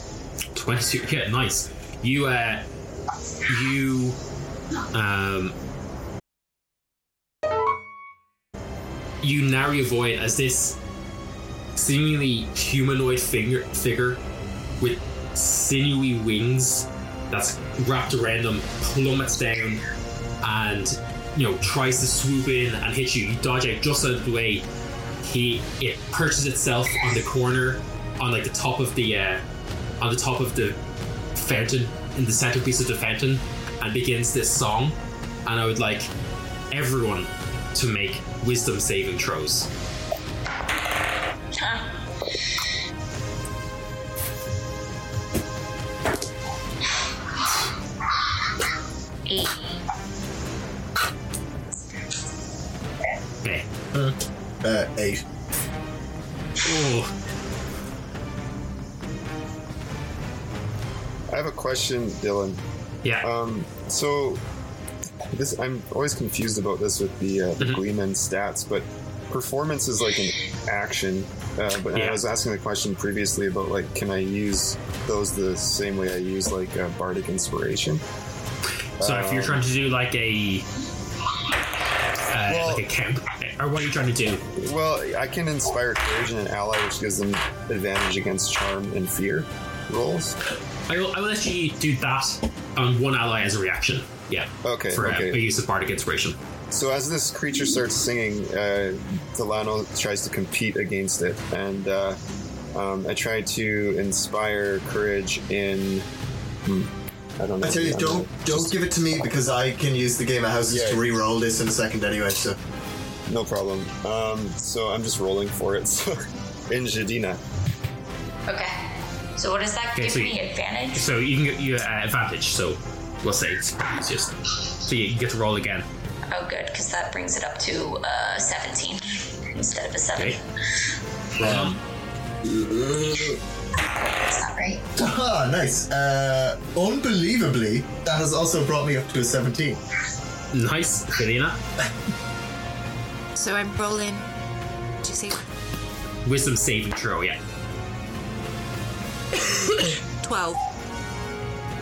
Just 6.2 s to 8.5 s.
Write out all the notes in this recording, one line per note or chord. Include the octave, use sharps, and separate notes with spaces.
D#5
A4
B5
C#6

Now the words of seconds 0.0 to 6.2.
22 yeah nice you uh you um